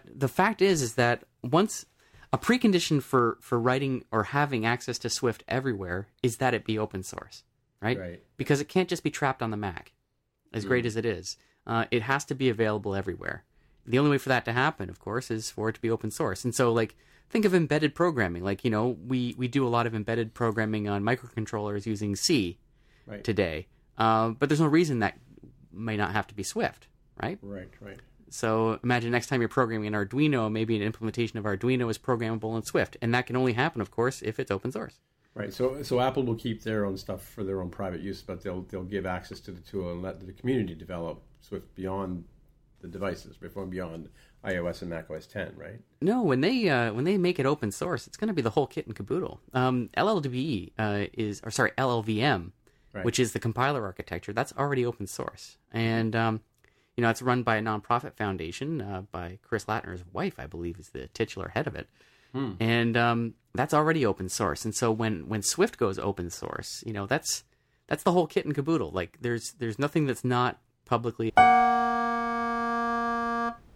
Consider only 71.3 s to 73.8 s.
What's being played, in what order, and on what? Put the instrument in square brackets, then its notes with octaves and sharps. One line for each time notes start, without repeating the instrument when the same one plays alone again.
[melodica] A#3 [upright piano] F#5